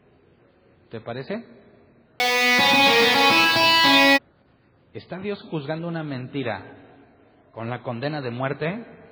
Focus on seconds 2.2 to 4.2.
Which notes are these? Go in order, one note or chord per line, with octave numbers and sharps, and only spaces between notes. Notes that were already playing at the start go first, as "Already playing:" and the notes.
Already playing: B3
C#4
C#4
A#3
B3
C#4
E4
E4
C#4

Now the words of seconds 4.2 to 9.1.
¿Está Dios juzgando una mentira con la condena de muerte